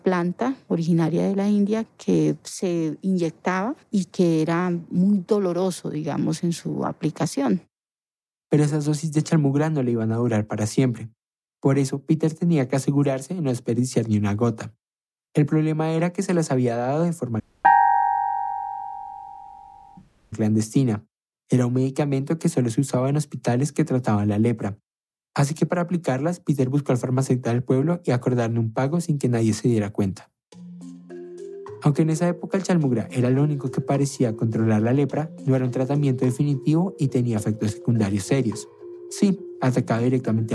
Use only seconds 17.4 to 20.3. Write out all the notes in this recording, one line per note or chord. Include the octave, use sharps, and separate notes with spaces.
G5 G#5 A#5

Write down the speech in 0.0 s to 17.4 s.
planta originaria de la India que se inyectaba y que era muy doloroso, digamos, en su aplicación. Pero esas dosis de chalmugra no le iban a durar para siempre. Por eso Peter tenía que asegurarse de no desperdiciar ni una gota. El problema era que se las había dado de forma